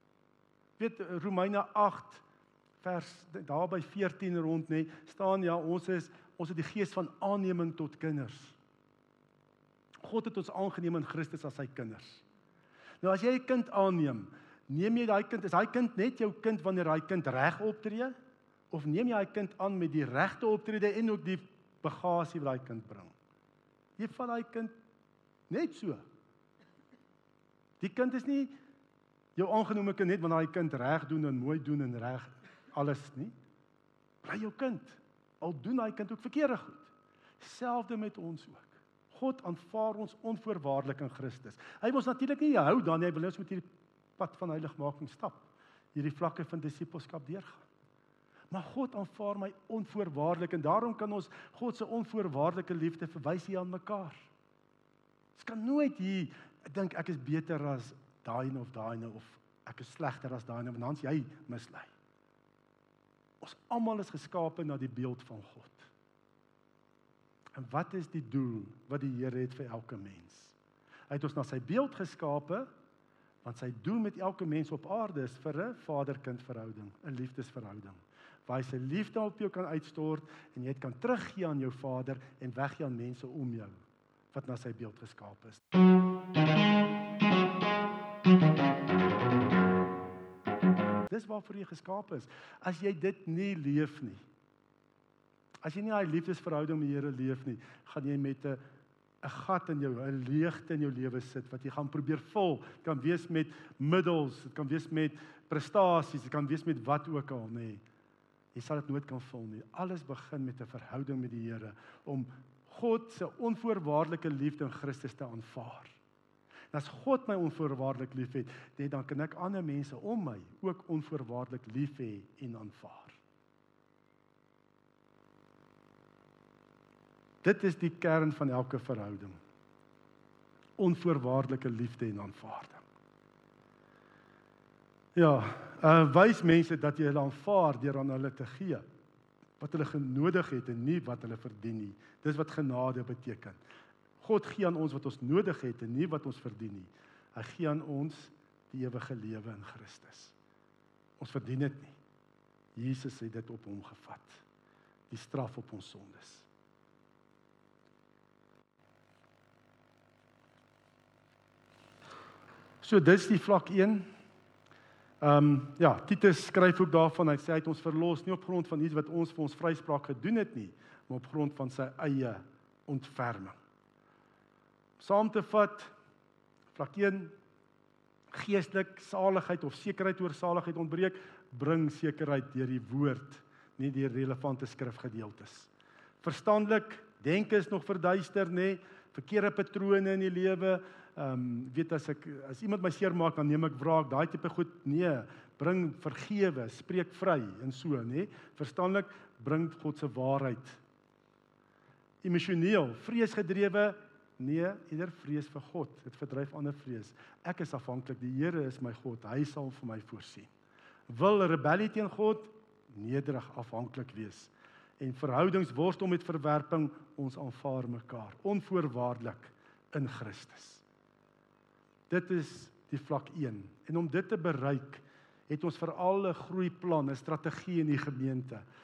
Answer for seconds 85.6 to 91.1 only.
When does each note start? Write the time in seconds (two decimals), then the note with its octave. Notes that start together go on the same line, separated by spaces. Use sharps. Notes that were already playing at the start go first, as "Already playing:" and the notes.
85.74 F#3
86.37 D#3
86.48 D#3
86.57 G#3
87.22 G#3
87.31 F#3
87.62 G#3
88.26 F#3
88.42 D#3
88.58 C#3
88.89 F#2
89.00 F#2
89.10 G#2
89.21 B2
89.32 B2
89.42 G#2
89.52 F#2
90.47 G#2
90.62 F#2
90.78 G#2